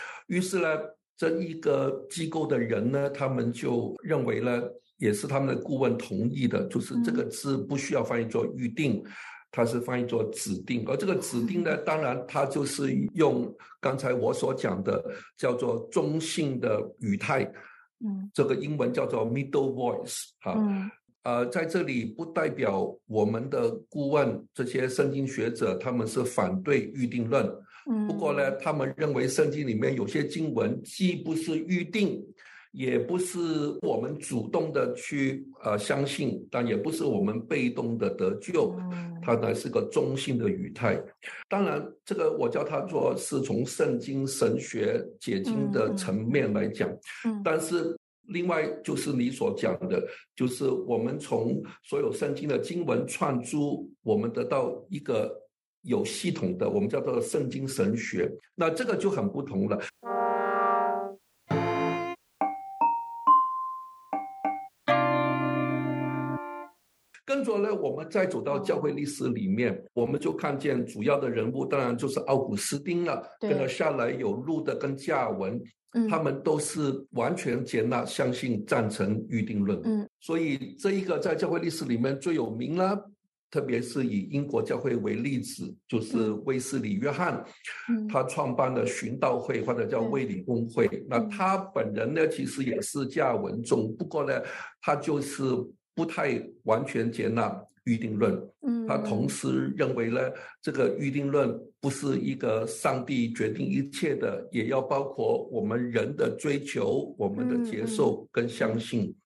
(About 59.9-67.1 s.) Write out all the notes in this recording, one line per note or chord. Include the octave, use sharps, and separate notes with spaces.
G3 G#3 A#3
A1 F4 A4
G5
A#5
C6
G5
G5
C3 D4 D#4 F4 D5 F5 D6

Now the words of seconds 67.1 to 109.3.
跟着呢，我们再走到教会历史里面，我们就看见主要的人物，当然就是奥古斯丁了。跟着下来有路德跟加尔文，他们都是完全接纳、相信、赞成预定论。嗯，所以这一个在教会历史里面最有名了。特别是以英国教会为例子，就是威斯里约翰，他创办的寻道会或者叫卫理公会。那他本人呢，其实也是加尔文众，不过呢，他就是不太完全接纳预定论。嗯，他同时认为呢，这个预定论不是一个上帝决定一切的，也要包括我们人的追求、我们的接受跟相信。